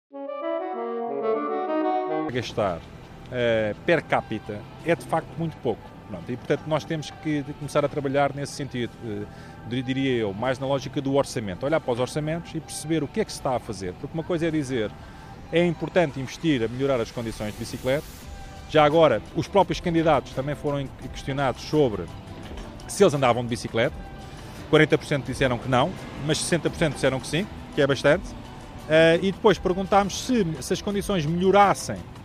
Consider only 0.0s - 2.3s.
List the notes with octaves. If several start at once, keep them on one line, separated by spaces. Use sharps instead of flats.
C#4
D5
E4
F#4
A#3
C#3
A3
D4
F#4
D#4
F#4
D#3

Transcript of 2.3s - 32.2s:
gastar uh, per capita, é de facto muito pouco. Pronto, e portanto nós temos que começar a trabalhar nesse sentido, eh, diria eu, mais na lógica do orçamento, olhar para os orçamentos e perceber o que é que se está a fazer, porque uma coisa é dizer é importante investir a melhorar as condições de bicicleta, já agora os próprios candidatos também foram questionados sobre se eles andavam de bicicleta, 40% disseram que não, mas 60% disseram que sim, que é bastante, uh, e depois perguntámos se, se as condições melhorassem